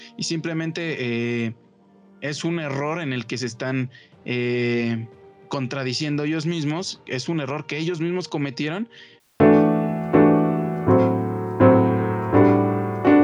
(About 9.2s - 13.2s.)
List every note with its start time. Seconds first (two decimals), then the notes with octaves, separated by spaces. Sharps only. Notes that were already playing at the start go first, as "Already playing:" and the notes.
9.40 E3 A3 D4 F#4
10.13 E3 A3 D4 F#4
10.87 A2 F#3 C4 F#4
11.60 A2 F#3 C4 F#4
12.33 A2 G3 D4 F#4
13.05 D4 F#4